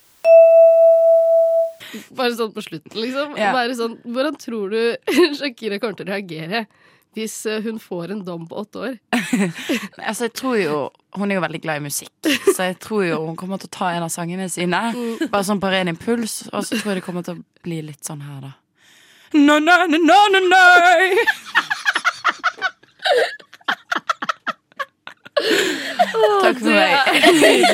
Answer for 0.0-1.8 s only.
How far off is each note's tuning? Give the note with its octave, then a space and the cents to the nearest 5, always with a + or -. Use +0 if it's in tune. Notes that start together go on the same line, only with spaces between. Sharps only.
E5 +0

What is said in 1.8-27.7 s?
Bare sånn på slutten, liksom. Ja. Bare sånn, hvordan tror du Shakira kommer til å reagere hvis eh, hun får en dom på åtte år? Altså, jeg tror jo Hun er jo veldig glad i musikk, så jeg tror jo hun kommer til å ta en av sangene sine. Bare sånn på ren impuls, og så tror jeg det kommer til å bli litt sånn her, da. No, no, no, no, no, no. Takk for meg.